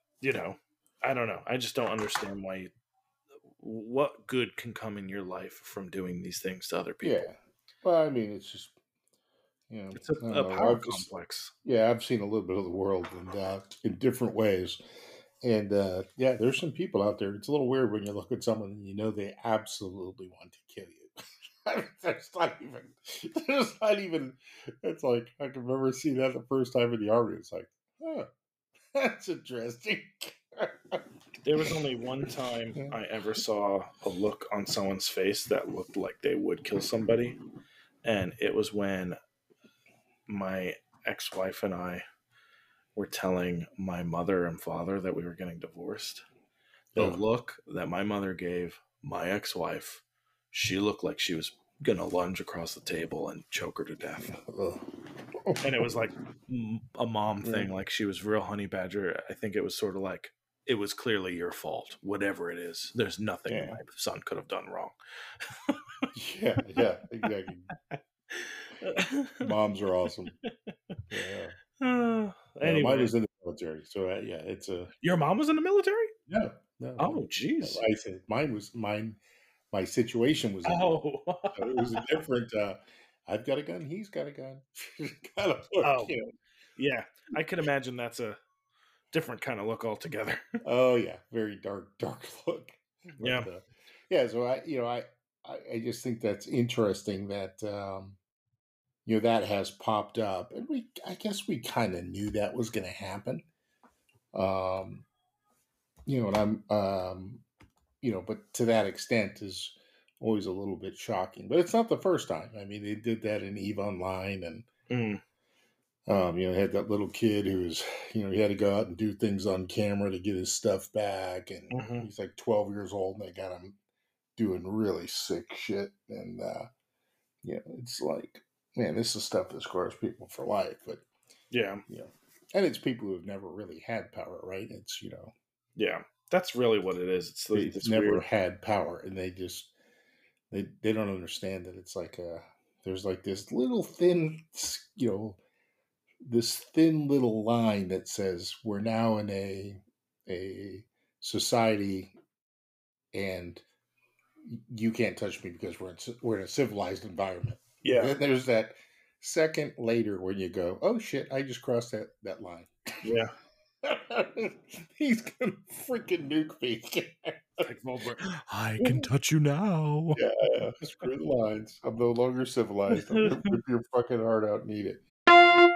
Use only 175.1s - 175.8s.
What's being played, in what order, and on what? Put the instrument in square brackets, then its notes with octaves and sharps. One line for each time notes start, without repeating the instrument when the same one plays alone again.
[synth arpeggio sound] F4 [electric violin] F5